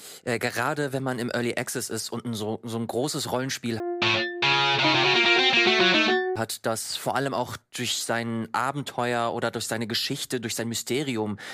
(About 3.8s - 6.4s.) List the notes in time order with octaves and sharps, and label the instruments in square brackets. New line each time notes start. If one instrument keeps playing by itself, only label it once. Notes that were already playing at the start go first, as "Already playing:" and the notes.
Already playing: [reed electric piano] F4
[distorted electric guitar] A2
C#3
C3
[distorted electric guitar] C#3 [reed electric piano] D#4
[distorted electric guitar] C3 [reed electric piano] F4
[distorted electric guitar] C#3 [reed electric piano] F#4
[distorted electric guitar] A#3 [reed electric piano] F4
[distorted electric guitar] A#3 [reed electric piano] F4
[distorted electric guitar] C4 [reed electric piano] F#4
[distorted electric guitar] A#3 [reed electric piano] F4
[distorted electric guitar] A3 [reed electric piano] F#4
[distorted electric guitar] F#3 [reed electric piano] F4
[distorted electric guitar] A3 [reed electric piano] D#4
[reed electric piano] F#4